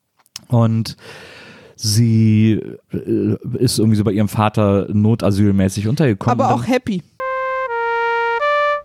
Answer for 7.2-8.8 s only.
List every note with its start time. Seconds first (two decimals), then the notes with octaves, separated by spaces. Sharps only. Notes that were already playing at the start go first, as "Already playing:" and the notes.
Already playing: C5
7.68 A#4
8.40 D5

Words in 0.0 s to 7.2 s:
Und sie äh, ist irgendwie so bei ihrem Vater notasylmäßig untergekommen. Aber Und auch dann, happy.